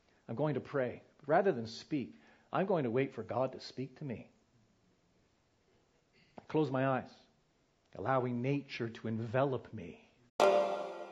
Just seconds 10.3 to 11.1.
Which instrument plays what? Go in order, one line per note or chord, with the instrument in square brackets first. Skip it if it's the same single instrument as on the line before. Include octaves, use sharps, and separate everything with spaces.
[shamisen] F3 G3 F4